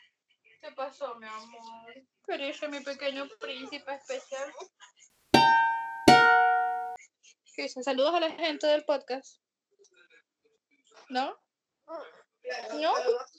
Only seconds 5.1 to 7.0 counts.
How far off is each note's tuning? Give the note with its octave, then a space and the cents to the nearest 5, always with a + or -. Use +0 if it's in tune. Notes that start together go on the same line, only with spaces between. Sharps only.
G5 +0 A#5 -35
A#4 +0 F#5 -10